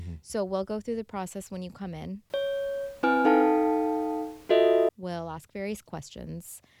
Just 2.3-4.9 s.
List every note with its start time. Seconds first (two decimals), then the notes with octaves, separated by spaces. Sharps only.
2.34 C#5
3.03 C4 E4 B4 G#5 F6
3.25 D#4 A4 F5 G5 A5
4.49 F4 F#4 A4 D#5 E5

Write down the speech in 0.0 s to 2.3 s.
So we'll go through the process when you come in.